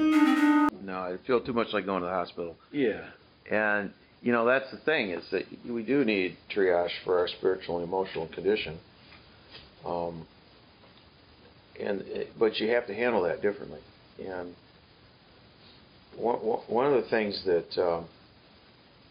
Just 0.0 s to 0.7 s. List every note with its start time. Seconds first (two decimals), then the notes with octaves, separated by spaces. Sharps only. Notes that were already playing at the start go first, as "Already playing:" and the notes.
Already playing: D#4
0.13 D4
0.25 C4
0.36 D4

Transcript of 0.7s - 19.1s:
No, it feel too much like going to the hospital. Yeah. And you know that's the thing is that we do need triage for our spiritual and emotional condition. Um, and but you have to handle that differently. And one one of the things that um,